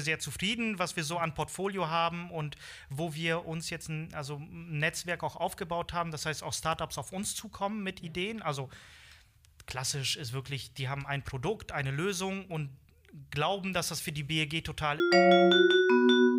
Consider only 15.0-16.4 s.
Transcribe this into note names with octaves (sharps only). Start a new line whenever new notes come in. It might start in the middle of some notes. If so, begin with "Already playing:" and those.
Already playing: F4
F#3 C#5 F5
F4
F#4
F#4
B3
F#4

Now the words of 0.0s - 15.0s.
sehr zufrieden, was wir so an Portfolio haben und wo wir uns jetzt ein, also ein Netzwerk auch aufgebaut haben. Das heißt, auch Startups auf uns zukommen mit Ideen. Also klassisch ist wirklich, die haben ein Produkt, eine Lösung und glauben, dass das für die BEG total